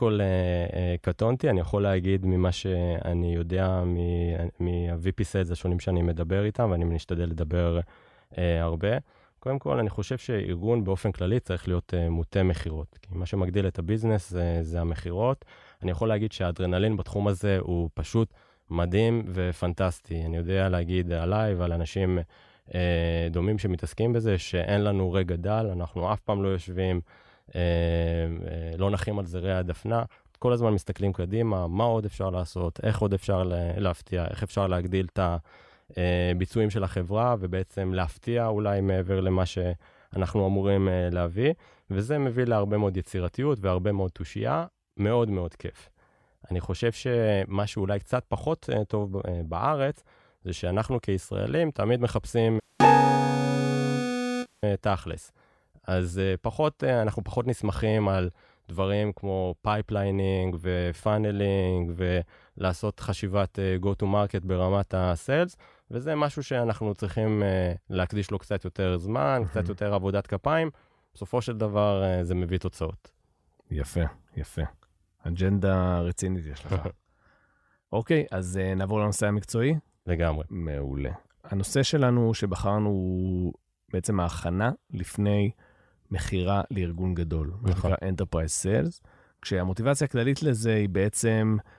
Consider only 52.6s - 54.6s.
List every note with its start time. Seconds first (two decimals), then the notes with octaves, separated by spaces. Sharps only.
52.80 C#3 B3 G#4 A#4 G#5 A5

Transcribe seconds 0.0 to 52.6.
כל uh, uh, קטונתי אני יכול להגיד ממה שאני יודע מה-VP השונים שאני מדבר איתם ואני משתדל לדבר uh, הרבה. קודם כל אני חושב שארגון באופן כללי צריך להיות uh, מוטה מכירות כי מה שמגדיל את הביזנס זה, זה המכירות. אני יכול להגיד שהאדרנלין בתחום הזה הוא פשוט מדהים ופנטסטי אני יודע להגיד עליי ועל אנשים. אה, דומים שמתעסקים בזה שאין לנו רגע דל אנחנו אף פעם לא יושבים אה, אה, לא נחים על זרי הדפנה כל הזמן מסתכלים קדימה מה עוד אפשר לעשות איך עוד אפשר להפתיע איך אפשר להגדיל את הביצועים של החברה ובעצם להפתיע אולי מעבר למה שאנחנו אמורים להביא וזה מביא להרבה מאוד יצירתיות והרבה מאוד תושייה מאוד מאוד כיף. אני חושב שמה שאולי קצת פחות טוב בארץ זה שאנחנו כישראלים תמיד מחפשים